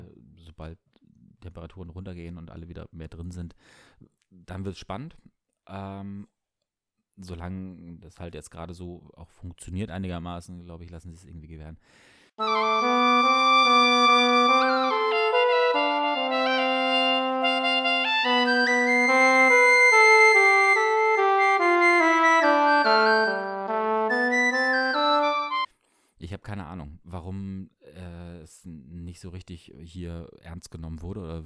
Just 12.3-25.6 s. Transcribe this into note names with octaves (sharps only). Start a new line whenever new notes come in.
A3 E6
D6
C6
D6
B3
C4
B3
B3
C4
G6
F6
E6
D6
A4 C6
F5
B4 F5
F5
E5
D4 F5
F5
C4
E5
G5
F5
F5
F5
F5
A5
B3 B5
G6
B3 B6
C7
C4
B4
A4
G4
A4 B6
C7
G4
C7
F4 C7
C7
E4 B6
B6
D4 G6
G6
A3 F6
G6
G3
A3
B3 A6
B6
C4 A6
G6
D4 E6
D6
C6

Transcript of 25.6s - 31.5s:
Ich habe keine Ahnung, warum äh, es nicht so richtig hier ernst genommen wurde oder